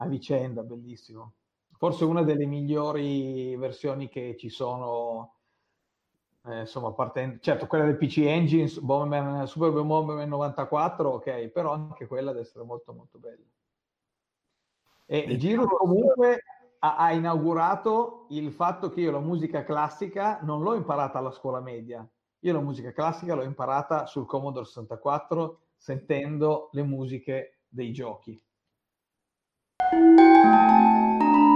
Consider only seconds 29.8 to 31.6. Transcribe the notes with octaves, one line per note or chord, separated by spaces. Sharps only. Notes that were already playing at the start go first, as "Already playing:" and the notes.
Already playing: F#5
E4
F#4 G5
G#5
A3
A5
C4 A5
A3
D4 A#5
B5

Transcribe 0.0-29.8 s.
a vicenda, bellissimo. Forse una delle migliori versioni che ci sono, eh, insomma, partendo, certo quella del PC Engines, Bomberman, Super Bomberman 94, ok, però anche quella deve essere molto molto bella. E il Giro comunque ha, ha inaugurato il fatto che io la musica classica non l'ho imparata alla scuola media, io la musica classica l'ho imparata sul Commodore 64 sentendo le musiche dei giochi.